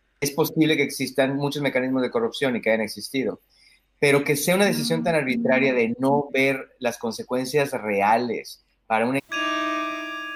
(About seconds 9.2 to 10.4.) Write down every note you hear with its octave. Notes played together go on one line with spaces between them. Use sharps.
D#4 E4 D6 G#6 D#7 F7